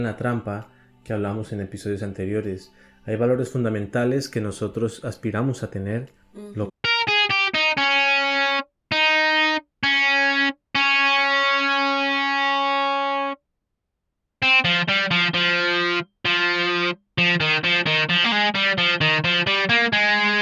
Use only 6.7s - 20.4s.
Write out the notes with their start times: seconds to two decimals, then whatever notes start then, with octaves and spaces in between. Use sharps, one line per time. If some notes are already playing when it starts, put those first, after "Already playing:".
6.85 A#4
7.08 G#4
7.31 G4
7.55 D#4
7.78 C#4
8.92 D#4
9.83 C#4
10.75 C#4
14.43 C4
14.65 F3
14.89 G3
15.11 F3
15.34 F3
16.25 F3
17.18 F3
17.40 D#3
17.64 F3
17.86 D#3
18.09 F3
18.24 A#3
18.32 G#3
18.55 G3
18.78 F3
19.01 D#3
19.24 F3
19.47 G3
19.69 A#3
19.93 G#3